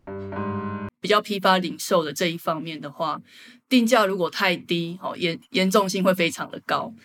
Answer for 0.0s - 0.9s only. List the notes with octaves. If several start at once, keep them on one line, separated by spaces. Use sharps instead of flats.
G2
G2
G#2